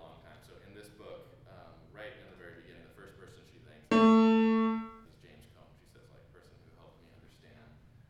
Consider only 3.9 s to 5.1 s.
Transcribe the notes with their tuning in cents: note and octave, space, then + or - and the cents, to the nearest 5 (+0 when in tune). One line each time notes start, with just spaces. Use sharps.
A3 +25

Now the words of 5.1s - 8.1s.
is James Cone. She says, like, person who helped me understand